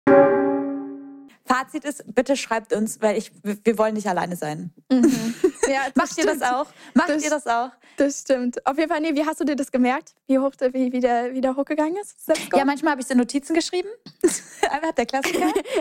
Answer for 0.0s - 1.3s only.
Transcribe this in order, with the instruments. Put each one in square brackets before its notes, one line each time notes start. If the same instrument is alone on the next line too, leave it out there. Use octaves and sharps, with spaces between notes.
[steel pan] C#4 G4